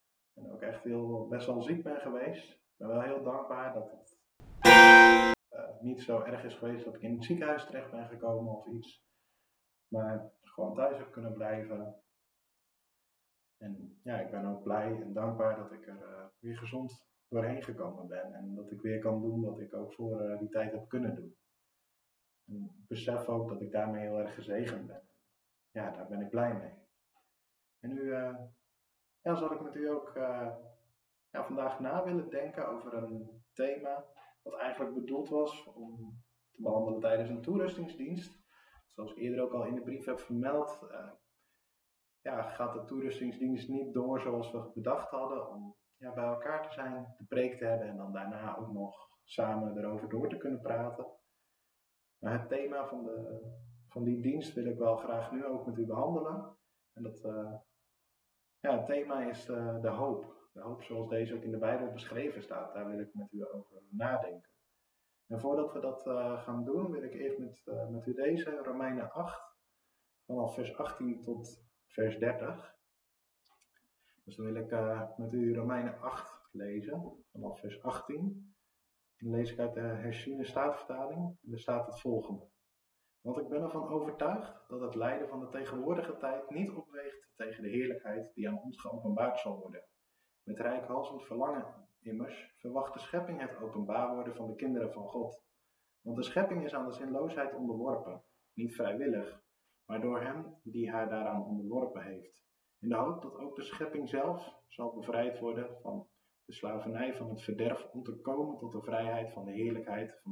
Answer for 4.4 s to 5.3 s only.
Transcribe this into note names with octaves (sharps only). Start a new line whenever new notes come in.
A#3 C4 F4 B4 G5 A#5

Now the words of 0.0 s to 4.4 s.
En ook echt heel, best wel ziek ben geweest. Ik ben wel heel dankbaar dat het